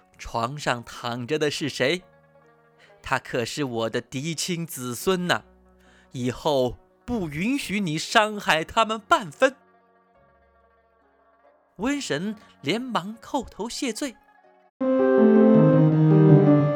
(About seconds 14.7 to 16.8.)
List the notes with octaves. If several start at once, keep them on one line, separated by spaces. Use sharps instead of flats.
C4
G4
A3
C4
D#3
D#3
D#3
G3
D3
D4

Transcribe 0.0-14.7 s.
床上躺着的是谁？他可是我的嫡亲子孙呐！”以后不允许你伤害他们半分。瘟神连忙叩头谢罪